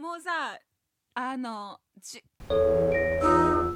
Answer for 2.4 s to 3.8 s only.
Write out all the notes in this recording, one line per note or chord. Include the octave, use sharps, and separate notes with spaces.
E2 A4 C#5
A#6 D7
D#4 F4 E6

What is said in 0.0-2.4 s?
もうさあのじ